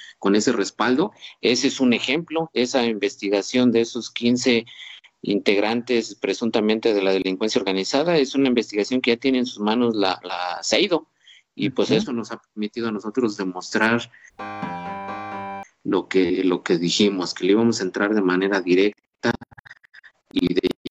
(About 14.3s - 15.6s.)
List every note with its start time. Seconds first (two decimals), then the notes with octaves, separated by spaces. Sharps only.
14.39 G#2 G5
14.62 F2
14.86 G2
15.08 G#2
15.32 G2